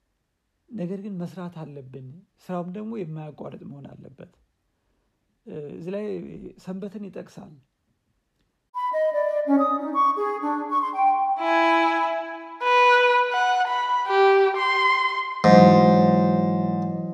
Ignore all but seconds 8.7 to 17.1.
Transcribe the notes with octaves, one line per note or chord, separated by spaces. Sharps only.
B5
D#5
D5
C#4
D#6
D#4
C#6
G#4
D4
C#6
C6
G5
E4 G#5
B4
F#5
B5
G4
C6
G#2 E3 F#3